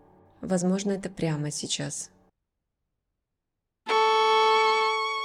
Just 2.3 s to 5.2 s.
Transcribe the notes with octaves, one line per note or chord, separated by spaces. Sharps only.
A4 C#6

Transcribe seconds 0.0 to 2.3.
Возможно, это прямо сейчас